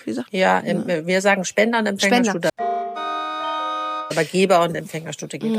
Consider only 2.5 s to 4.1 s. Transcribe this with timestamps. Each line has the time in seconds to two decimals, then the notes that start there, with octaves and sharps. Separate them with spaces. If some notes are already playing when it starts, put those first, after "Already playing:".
2.59 G#3 A#3 G4 A4 F5
2.96 D#4 F#5 D#6
3.40 E5 A#5 G7
3.59 C5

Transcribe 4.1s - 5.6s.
aber Geber und Empfängerstute geht mhm.